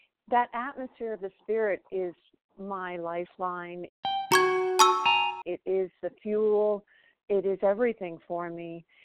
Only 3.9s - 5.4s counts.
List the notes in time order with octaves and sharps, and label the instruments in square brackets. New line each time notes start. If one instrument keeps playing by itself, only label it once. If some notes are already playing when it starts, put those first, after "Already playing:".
[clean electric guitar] G5
[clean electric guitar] F#4 [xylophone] A#5 C#6 G#6
[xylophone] A5 C#6 E6
[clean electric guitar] G#5 A#5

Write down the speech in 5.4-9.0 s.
It is the fuel it is everything for me.